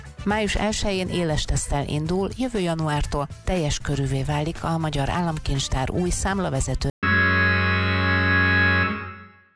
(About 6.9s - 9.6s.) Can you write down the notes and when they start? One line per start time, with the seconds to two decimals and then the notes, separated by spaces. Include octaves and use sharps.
7.03 F#2 G#3 C#4 E6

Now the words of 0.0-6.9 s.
Május 1-én éles tesztel indul, jövő januártól teljes körűvé válik a Magyar Államkincstár új számlavezető